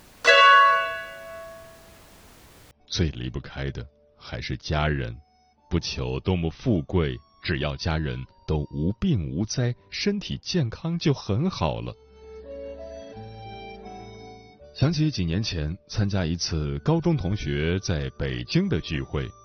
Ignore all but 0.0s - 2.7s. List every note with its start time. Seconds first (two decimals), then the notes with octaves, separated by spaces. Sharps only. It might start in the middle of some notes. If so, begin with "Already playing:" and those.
0.25 C#5 E5 C#6 F#6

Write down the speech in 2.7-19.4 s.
最离不开的还是家人，不求多么富贵，只要家人都无病无灾，身体健康就很好了。想起几年前参加一次高中同学在北京的聚会，